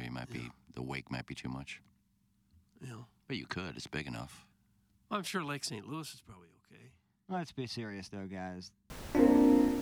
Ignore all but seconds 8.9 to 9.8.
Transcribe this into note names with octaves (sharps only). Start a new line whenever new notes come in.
A#3 C4 D4 F4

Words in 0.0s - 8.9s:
You might be the wake might be too much, Yeah. but you could. It's big enough. I'm sure Lake St. Louis is probably okay. Let's be serious, though, guys.